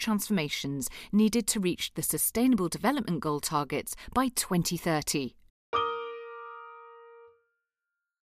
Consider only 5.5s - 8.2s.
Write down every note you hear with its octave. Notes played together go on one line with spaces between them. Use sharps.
A#4 D6 D#6 G7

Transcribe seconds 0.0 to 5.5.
transformations needed to reach the Sustainable Development Goal targets by 2030.